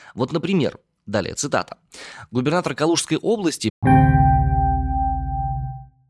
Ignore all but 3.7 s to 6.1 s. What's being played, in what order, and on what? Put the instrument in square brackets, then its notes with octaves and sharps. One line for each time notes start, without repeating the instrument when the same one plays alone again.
[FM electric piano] A1 D2 C3 G5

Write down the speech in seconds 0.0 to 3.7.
Вот, например, Далее, цитата. Губернатор Калужской области